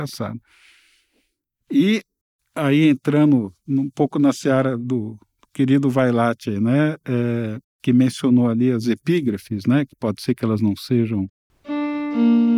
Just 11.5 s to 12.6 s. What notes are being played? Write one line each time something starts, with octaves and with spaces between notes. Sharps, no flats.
D4
A#3